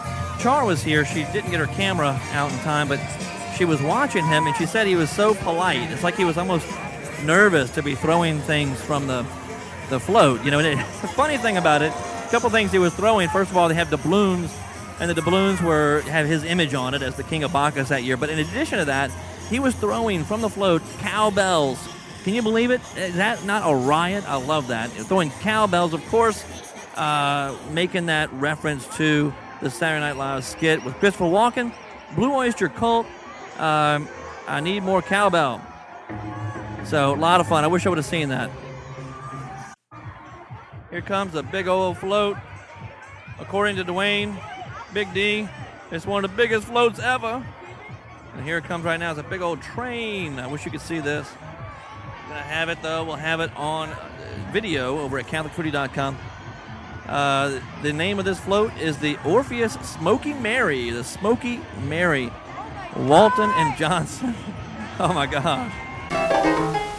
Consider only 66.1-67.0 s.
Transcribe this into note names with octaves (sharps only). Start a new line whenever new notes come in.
F2 G3 E5
G4 C#5 D5 G5 A5
D#4 G#4 B4 C5 A#5
D#3 A4
G#4 G#5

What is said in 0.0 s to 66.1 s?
Char was here. She didn't get her camera out in time, but she was watching him, and she said he was so polite. It's like he was almost nervous to be throwing things from the the float. You know, it, the funny thing about it, a couple things he was throwing. First of all, they have doubloons, and the doubloons were have his image on it as the king of Bacchus that year. But in addition to that, he was throwing from the float cowbells. Can you believe it? Is that not a riot? I love that. Throwing cowbells, of course, uh, making that reference to the Saturday Night Live skit with Christopher Walken, Blue Oyster Cult. Um, I need more cowbell. So a lot of fun. I wish I would have seen that. Here comes a big old float. According to Dwayne, Big D, it's one of the biggest floats ever. And here it comes right now. It's a big old train. I wish you could see this. Gonna have it though. We'll have it on video over at CatholicFoodie.com. Uh, the name of this float is the Orpheus Smoky Mary. The Smoky Mary. Walton and Johnson. oh my gosh.